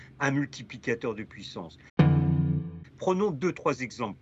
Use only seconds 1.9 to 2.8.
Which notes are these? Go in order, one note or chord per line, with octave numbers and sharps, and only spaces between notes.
F2 D3 E3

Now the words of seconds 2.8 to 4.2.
Prenons deux, trois exemples.